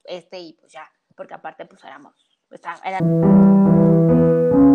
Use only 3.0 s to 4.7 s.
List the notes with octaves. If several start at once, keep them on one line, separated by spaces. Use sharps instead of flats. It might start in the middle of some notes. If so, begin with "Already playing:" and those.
Already playing: E3
G3
E3
B3
C#3